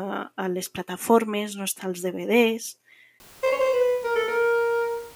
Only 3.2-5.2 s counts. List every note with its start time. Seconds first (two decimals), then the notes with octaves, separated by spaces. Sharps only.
3.43 C5
3.52 C#5
3.60 C5
3.73 B4
4.04 A#4
4.15 A4
4.28 A#4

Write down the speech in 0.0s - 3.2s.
a les plataformes, no està als DVDs,